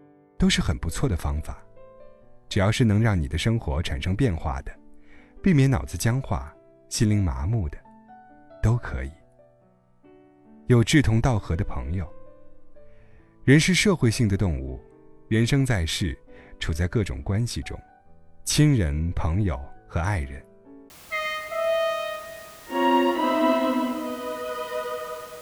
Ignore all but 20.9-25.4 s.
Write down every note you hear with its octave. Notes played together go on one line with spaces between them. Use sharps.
D#5 C7
D#5 E5
C4 F4 C#5 A#5
B3 C4 D#4 C5 E5 B5
B4 D#5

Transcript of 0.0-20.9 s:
都是很不错的方法。只要是能让你的生活产生变化的，避免脑子僵化、心灵麻木的，都可以。有志同道合的朋友。人是社会性的动物，人生在世，处在各种关系中，亲人、朋友和爱人。